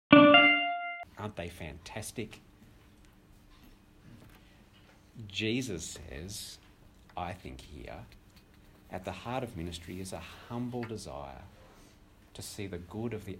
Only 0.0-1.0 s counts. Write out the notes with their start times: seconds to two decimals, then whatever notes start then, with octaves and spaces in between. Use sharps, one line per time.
0.13 D4
0.34 F5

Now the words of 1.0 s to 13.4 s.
aren't they fantastic? Jesus says, I think here, at the heart of ministry is a humble desire to see the good of the